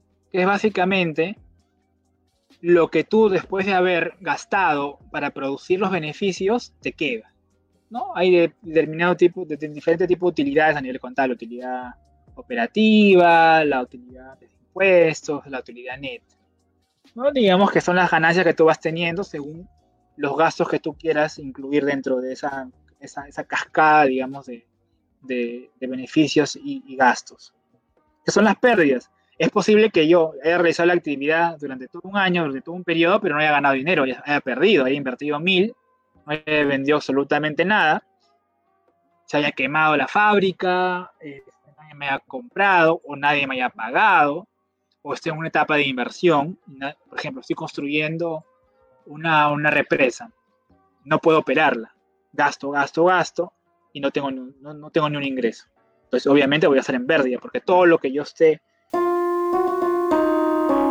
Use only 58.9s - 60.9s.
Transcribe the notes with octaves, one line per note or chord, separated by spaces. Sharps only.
F4
F#4
F#4
F4
D#4
C#4